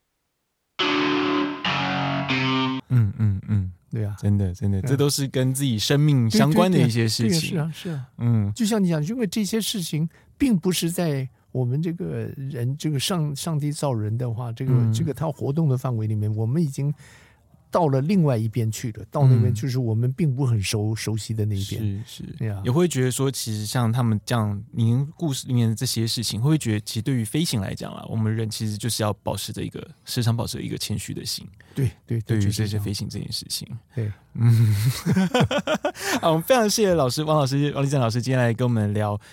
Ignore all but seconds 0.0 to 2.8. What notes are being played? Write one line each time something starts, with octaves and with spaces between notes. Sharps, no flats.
D3 F#3
F#2 C#3
C3